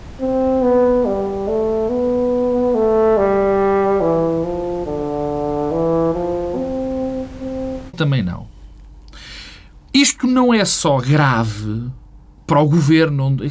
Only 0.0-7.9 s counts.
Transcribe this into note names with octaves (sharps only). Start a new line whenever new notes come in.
C4
B3
G3
A3
B3
A3
G3
E3
F3
D3
E3
F3
C4
C4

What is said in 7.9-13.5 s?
também não. Isto não é só grave para o governo,